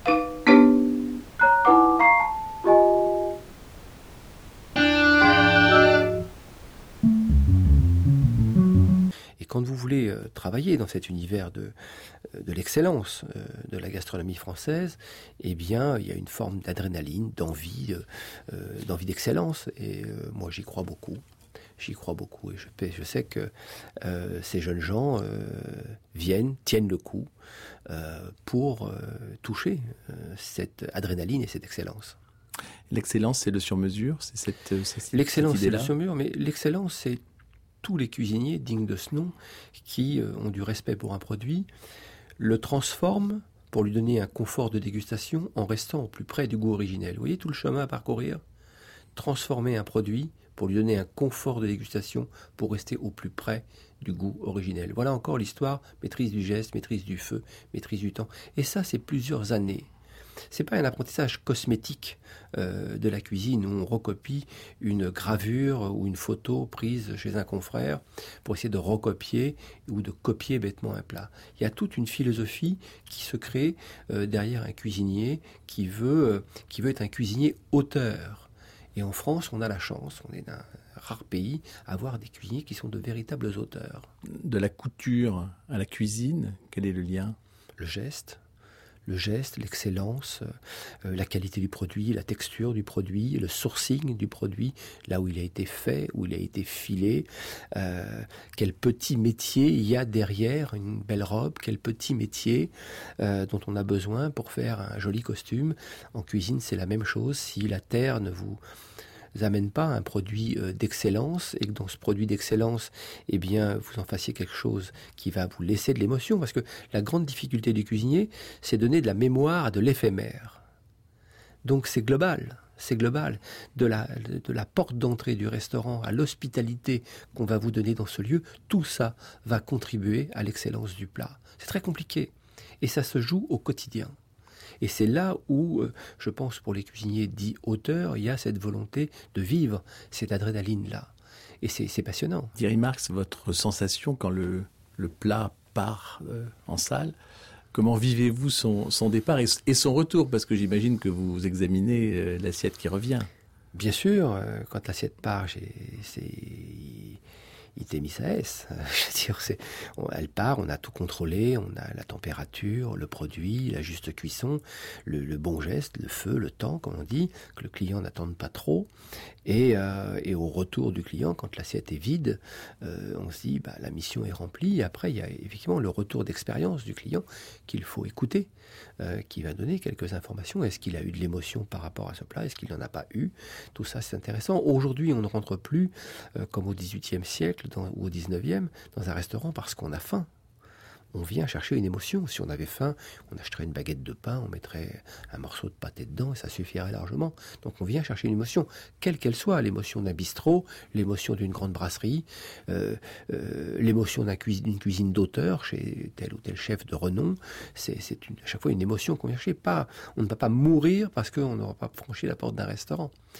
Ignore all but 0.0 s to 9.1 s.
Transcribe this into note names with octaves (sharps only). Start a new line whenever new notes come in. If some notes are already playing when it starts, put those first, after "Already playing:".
D#4 B4 F5
B3 D4 D#4 G4 B4 C#5
C#5 A#5 F#6
D#4 E4 B4 F#5 D6
F5 A#5 C#6 C7
A5
F4 G4 D#5 G#5
E2 D4
G#2 F3 G5
F#4 D#5 E6
A3
C#2
F#2
C#2
F2
C#3
A#1
A2
F#3
F#2
F#3